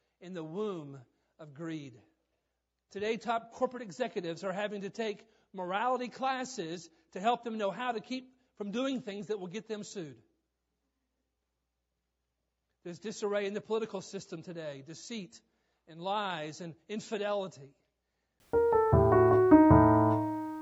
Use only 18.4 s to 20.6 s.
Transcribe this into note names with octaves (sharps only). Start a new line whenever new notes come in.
A#4
A4
A2 G4
F#4
F#4
D#4
A2